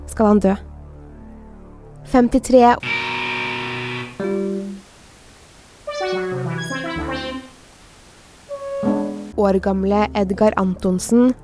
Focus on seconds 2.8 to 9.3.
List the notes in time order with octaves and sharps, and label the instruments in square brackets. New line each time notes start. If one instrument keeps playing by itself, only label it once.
[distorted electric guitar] B2 A#4
[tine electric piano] G3 F4
[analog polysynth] D5
F#4
F#3
C3
E3
G#6
C4
E4
D2
C4
[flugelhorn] C#5
[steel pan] G#3 B3 D4